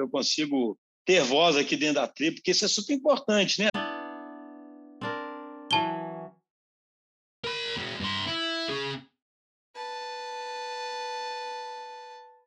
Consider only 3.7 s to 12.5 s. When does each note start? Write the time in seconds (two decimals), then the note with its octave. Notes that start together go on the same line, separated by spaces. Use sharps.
3.74 B3 D4 E4
5.01 C4 D4 A#4
5.71 E3 F#3 C#4 A5 G7
7.44 A#4 B5
7.78 G#3 F#4
8.01 G2 C6
8.27 E4
8.69 C#4 G#4
9.75 B4 A5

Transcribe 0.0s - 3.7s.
Eu consigo ter voz aqui dentro da tribo, porque isso é super importante, né?